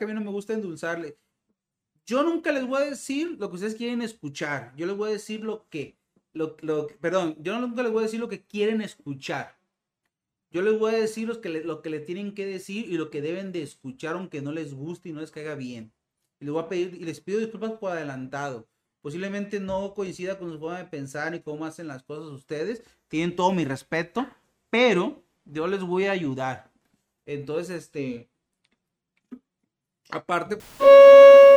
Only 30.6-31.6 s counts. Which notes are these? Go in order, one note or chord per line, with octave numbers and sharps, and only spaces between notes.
C#5